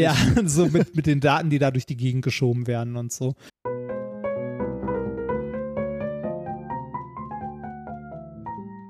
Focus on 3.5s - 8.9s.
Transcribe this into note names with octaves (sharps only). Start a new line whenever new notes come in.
B2 B4
G#3 C5
G#3
C#5
B2
C2 B4
C2
B4
A#4
C2
A#4
D2 B4
D2 C5
D2 C#5
D2 D5
F3 D#5
D2 G5
C3 A#5
F3 B5
D2 C6
G#5
D2 G5
D2 F#5
D2 F5
E3 E5
A2
A#5
G3